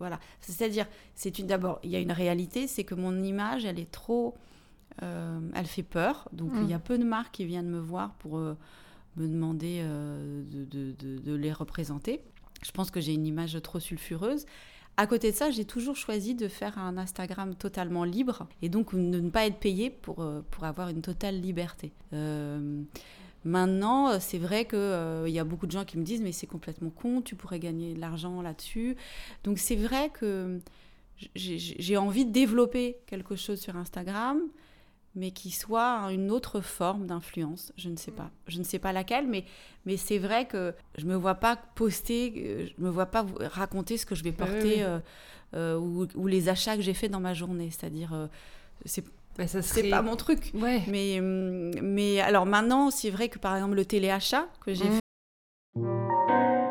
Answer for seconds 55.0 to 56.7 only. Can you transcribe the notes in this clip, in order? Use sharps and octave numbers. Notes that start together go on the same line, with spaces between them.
A#2 G3 F4
C#5 A#5
B3 C#4 D#4 C5 F#5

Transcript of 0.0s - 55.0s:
Voilà. C'est-à-dire, c'est une d'abord, il y a une réalité, c'est que mon image, elle est trop, euh, elle fait peur. Donc, il y a mm. peu de marques qui viennent me voir pour euh, me demander euh, de, les représenter. Je pense que j'ai une image trop sulfureuse. À côté de ça, j'ai toujours choisi de faire un Instagram totalement libre et donc de ne pas être payé pour, pour avoir une totale liberté. Maintenant, euh, c'est vrai qu'il euh, y a beaucoup de gens qui me disent mais c'est complètement con, tu pourrais gagner de l'argent là-dessus. Donc c'est vrai que j'ai envie de développer quelque chose sur Instagram, mais qui soit une autre forme d'influence. Je ne sais pas. Je ne sais pas laquelle, mais, mais c'est vrai que je ne me vois pas poster, euh, je ne me vois pas raconter ce que je vais porter ou, ou, les achats que j'ai fait dans ma journée. C'est-à-dire, c'est bah, c'est pas mon truc. Mais, mais alors maintenant, c'est vrai que par exemple, le téléachat que j'ai mmh.